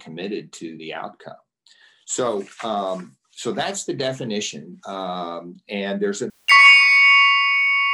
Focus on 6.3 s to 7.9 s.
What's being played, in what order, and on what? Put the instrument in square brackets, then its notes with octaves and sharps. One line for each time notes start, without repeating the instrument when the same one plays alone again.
[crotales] C#6 B6 C#7 F7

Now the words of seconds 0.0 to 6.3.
committed to the outcome. So, um, so that's the definition. Um, and there's a